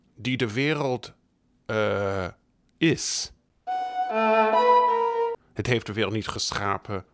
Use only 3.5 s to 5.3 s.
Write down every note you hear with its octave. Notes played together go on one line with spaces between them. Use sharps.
F#5
A3
B4 B5
A#4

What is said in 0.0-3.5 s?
die de wereld uh, is.